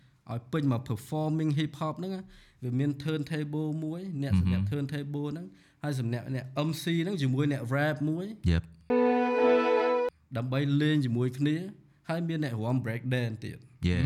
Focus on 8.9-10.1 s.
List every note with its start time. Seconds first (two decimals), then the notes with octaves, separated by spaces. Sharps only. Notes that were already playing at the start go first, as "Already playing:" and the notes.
Already playing: B3 A4
9.07 B4
9.36 B3 E4 A4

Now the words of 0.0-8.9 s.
ឲ្យពេញមក performing hip hop ហ្នឹង វាមាន turntable មួយអ្នកសម្រាប់ turntable ហ្នឹង ហើយសម្រាប់អ្នក MC ហ្នឹងជាមួយអ្នក rap មួយយេប